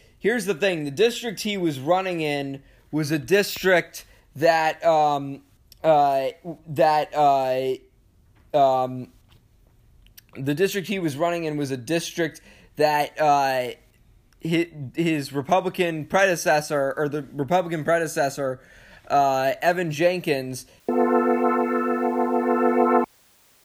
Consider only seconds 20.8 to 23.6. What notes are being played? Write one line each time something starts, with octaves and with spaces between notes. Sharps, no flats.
B3 F4 A4